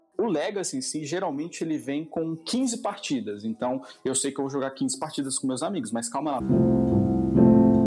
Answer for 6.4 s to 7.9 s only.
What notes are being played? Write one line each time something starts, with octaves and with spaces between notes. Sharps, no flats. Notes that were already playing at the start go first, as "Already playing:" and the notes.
Already playing: C2
C3 F3 A3 C4
C2
C3 F3 A3 C4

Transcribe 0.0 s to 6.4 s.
o Legacy em si, geralmente ele vem com 15 partidas. Então, eu sei que eu vou jogar 15 partidas com meus amigos, mas calma lá,